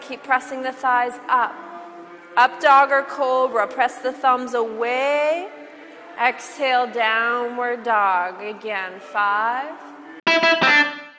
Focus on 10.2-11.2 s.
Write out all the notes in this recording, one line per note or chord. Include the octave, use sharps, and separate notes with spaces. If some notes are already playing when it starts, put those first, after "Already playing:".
E4
E4
C4
D4